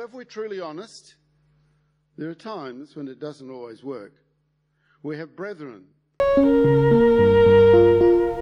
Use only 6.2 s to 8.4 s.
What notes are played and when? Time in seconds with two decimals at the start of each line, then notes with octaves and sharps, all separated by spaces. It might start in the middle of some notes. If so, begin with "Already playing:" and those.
Already playing: C#5
6.37 C#4
6.51 A#4
6.64 C#3
6.91 A#3
7.19 G2
7.46 G2
7.73 F4
8.01 F4